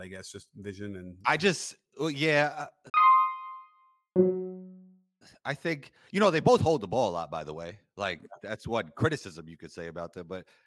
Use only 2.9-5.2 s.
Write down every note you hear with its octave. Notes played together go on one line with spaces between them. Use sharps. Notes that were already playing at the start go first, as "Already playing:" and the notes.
C6 D#6
F#3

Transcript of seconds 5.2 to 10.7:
I think you know they both hold the ball a lot. By the way, like that's what criticism you could say about them, but